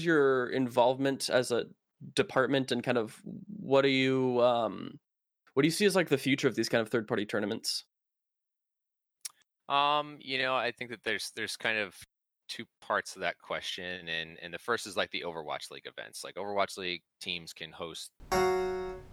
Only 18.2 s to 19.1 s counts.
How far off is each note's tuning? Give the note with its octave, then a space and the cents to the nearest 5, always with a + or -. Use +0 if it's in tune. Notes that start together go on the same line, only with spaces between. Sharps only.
F#3 +0 F#4 +0 F5 +0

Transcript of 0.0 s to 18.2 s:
your involvement as a department and kind of what do you um what do you see as like the future of these kind of third party tournaments um you know i think that there's there's kind of two parts of that question and and the first is like the overwatch league events like overwatch league teams can host